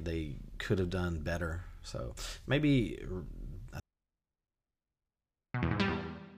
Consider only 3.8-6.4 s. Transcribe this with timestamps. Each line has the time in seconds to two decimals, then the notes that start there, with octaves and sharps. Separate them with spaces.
5.54 B2
5.63 E2
5.71 G#2
5.80 G3
5.88 E2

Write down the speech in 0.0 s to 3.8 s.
they could have done better. So maybe I